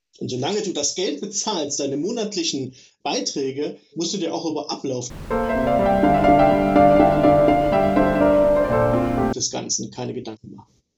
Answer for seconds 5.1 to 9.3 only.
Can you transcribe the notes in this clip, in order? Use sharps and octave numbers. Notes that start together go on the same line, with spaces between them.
A#3 A4 C5
C5 E5
C3
D5 F5
G3
E5 G5
D3 F5
E5
D3 D5 F5
E5 G5
G3
D3 D5 F5
F5
D3 E5 G5
E5
D3 D5 F5
D3 D5 F5
G3 E5 G5
D3 C5 E5
E5
D4 A#4 D5
D4
C5
D5
A#2 A4 C5
C4 F4
A3 G4